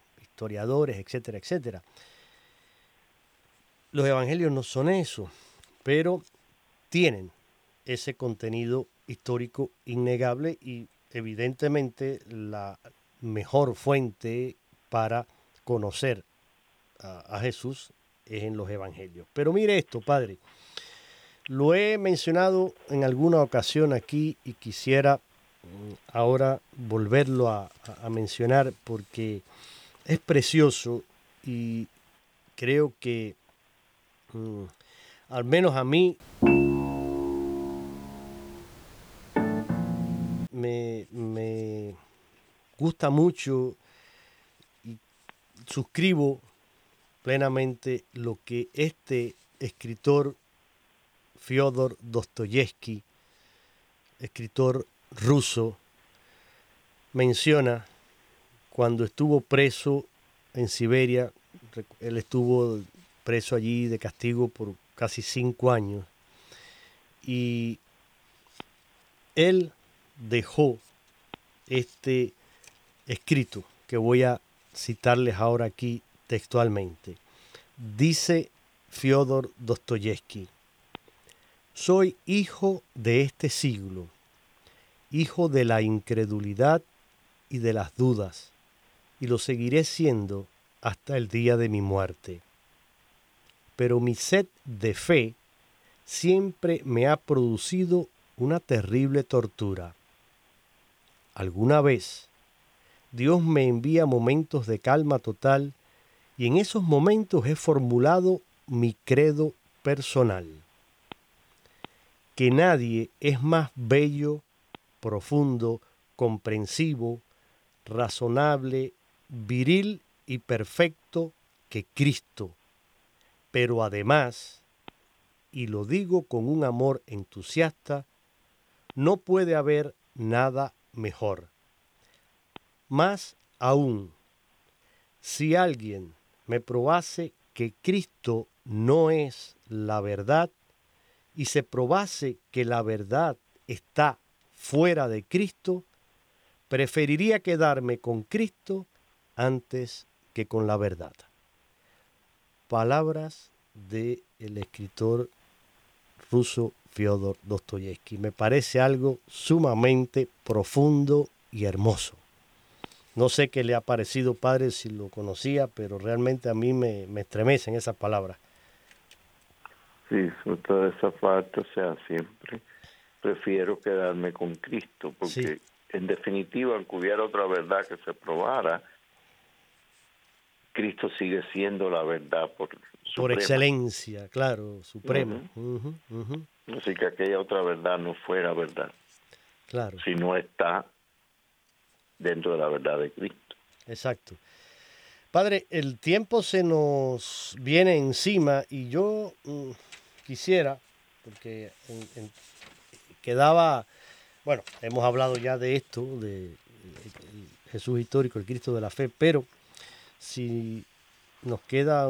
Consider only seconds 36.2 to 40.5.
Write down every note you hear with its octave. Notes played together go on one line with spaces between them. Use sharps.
C#2 E7
F#2 A2 E3 D4 A4
F2 A#2 E3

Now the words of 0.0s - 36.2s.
historiadores, etcétera, etcétera. Los evangelios no son eso, pero tienen ese contenido histórico innegable y evidentemente la mejor fuente para conocer a Jesús es en los evangelios. Pero mire esto, Padre. Lo he mencionado en alguna ocasión aquí y quisiera mm, ahora volverlo a, mencionar porque es precioso y creo que mm, al menos a mí